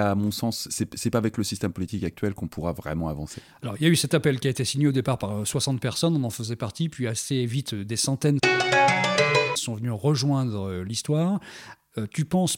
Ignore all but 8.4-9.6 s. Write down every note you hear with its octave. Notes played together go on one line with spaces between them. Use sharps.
F#4
F#5
C#4
F#3
D5
D3
B4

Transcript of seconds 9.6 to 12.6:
sont venus rejoindre euh, l'histoire. Euh, tu penses,